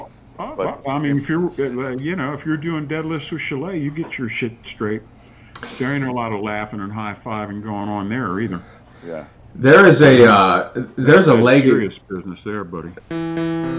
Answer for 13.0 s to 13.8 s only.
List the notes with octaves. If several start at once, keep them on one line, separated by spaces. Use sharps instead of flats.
E3
E3
C3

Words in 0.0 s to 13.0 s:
Well, uh, But- I mean, if you're, uh, you know, if you're doing deadlifts with Chalet, you get your shit straight. There ain't a lot of laughing and high fiving going on there either. yeah. There is a uh, there's a leg serious business there, buddy.